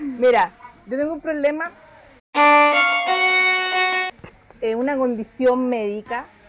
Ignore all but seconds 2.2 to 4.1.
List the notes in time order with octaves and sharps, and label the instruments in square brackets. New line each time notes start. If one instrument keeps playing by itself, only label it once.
[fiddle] D4
F5 C#6
F#4 F#5
F#4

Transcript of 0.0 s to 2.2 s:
mira, yo tengo un problema,